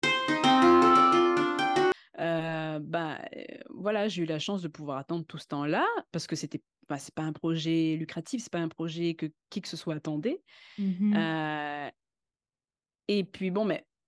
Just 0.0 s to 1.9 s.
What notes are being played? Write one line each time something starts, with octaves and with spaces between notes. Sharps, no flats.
C5
D#4
C4
F4
A4
D5
F4
D4
G5
F#4